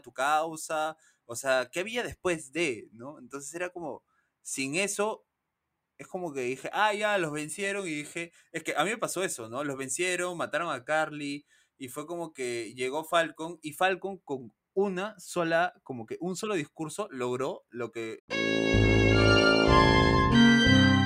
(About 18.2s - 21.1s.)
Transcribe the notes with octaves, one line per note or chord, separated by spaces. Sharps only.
A1 C#5
G#1 G#2
D5 F6
E1 C2 A5 C6 G#6
C#3 A#3 G6 B6
G2 C3 C4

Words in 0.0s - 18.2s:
tu causa? O sea, ¿qué había después de? ¿no? Entonces era como, sin eso, es como que dije, ah, ya, los vencieron y dije, es que a mí me pasó eso, ¿no? Los vencieron, mataron a Carly y fue como que llegó Falcon y Falcon con una sola, como que un solo discurso logró lo que